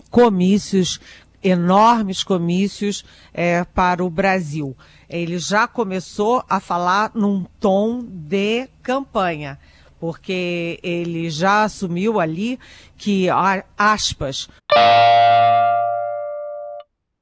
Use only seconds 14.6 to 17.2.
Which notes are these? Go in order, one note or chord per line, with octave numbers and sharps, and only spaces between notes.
D5 F5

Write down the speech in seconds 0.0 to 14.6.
comícios enormes comícios é, para o Brasil. Ele já começou a falar num tom de campanha, porque ele já assumiu ali que, aspas,